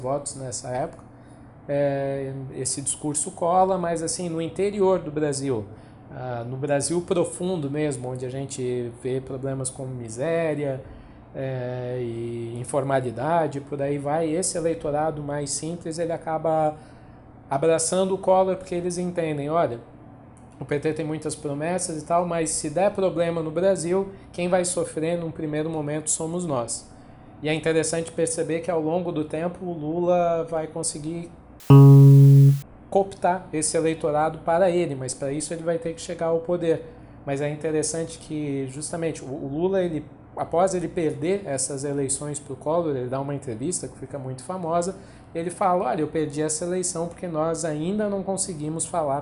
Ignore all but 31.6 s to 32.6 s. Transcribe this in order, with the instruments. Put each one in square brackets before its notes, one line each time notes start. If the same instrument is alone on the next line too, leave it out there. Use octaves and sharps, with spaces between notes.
[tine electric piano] C#3